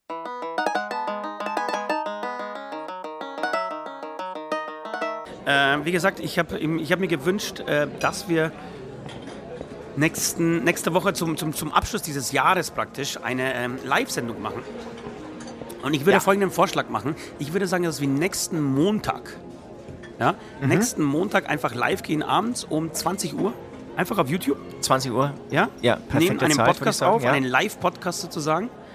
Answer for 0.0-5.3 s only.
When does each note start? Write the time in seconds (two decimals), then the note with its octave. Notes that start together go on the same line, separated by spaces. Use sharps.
0.10 E3
0.25 B3
0.42 E3
0.58 D#4 F#5
0.66 G#5
0.75 G#3 F#5
0.91 B3 A5
1.07 G#3
1.24 D#4
1.40 G#3
1.46 A5
1.57 B3 G#5
1.69 A5
1.73 G#3 G#5
1.89 D#4 A5
2.06 G#3
2.23 B3
2.39 G#3
2.55 C#4
2.72 D#3
2.88 F#3
3.04 D#3
3.21 C#4
3.38 D#3
3.43 F#5
3.53 F#3 E5
3.71 D#3
3.86 C#4
4.03 D#3
4.19 F#3
4.35 D#3
4.52 D#4 D#5
4.68 D#3
4.85 A3
4.94 F#5
5.01 D#3 E5